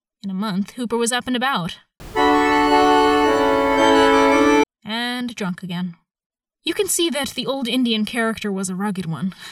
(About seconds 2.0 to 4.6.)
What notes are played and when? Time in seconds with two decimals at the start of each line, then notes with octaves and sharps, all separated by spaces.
2.15 D4 F#4 A4 B5
2.34 C#6
2.45 E6
2.51 F#6
2.70 D4 F#4 A4
3.23 C#4 E4 A4
3.77 C#4 E4 A4 G6
3.94 F#6
4.13 D6
4.30 D4 A4 D6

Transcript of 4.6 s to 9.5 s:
and drunk again. You can see that the old Indian character was a rugged one.